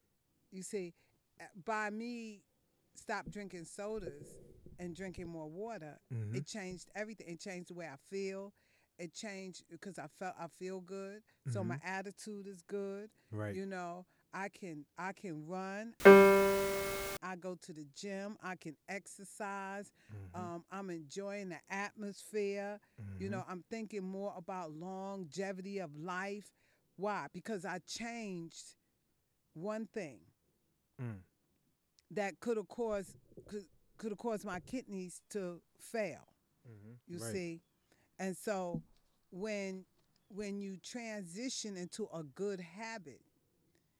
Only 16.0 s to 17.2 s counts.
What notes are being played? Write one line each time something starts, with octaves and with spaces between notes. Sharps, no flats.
G3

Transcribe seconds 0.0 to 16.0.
You see, uh, by me stop drinking sodas and drinking more water, Mhm. it changed everything. It changed the way I feel. It changed because I felt I feel good, so my attitude is good. Mm-hmm. Right. You know, I can I can run.